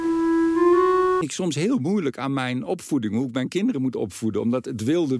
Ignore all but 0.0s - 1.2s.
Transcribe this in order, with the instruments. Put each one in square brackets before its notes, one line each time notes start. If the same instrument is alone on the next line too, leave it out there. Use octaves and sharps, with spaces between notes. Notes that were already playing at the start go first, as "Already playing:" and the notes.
Already playing: [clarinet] E4
F4
F#4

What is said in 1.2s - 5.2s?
ik soms heel moeilijk aan mijn opvoeding. Hoe ik mijn kinderen moet opvoeden. Omdat het wilde